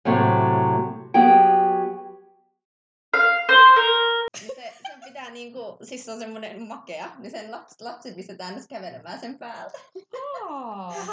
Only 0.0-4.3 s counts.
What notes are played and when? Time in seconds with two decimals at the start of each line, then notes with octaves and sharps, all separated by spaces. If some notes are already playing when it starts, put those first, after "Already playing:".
0.05 A2 C3 F#3 A3
1.14 F#3 B3 G4 G#4 G5
3.14 F5
3.49 C5
3.76 A#4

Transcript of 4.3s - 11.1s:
Niin se, sen pitää niin kuin, siis se on semmoinen makea, niin sen lapset, lapset pistetään nyt kävelemään sen päällä. Oh,